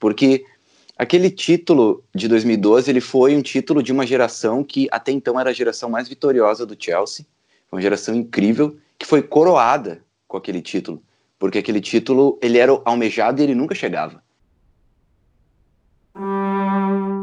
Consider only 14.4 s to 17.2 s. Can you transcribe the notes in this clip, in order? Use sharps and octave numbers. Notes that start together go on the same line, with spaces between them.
G3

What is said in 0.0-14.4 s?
Porque aquele título de 2012 ele foi um título de uma geração que até então era a geração mais vitoriosa do Chelsea. Uma geração incrível que foi coroada com aquele título. Porque aquele título ele era almejado e ele nunca chegava.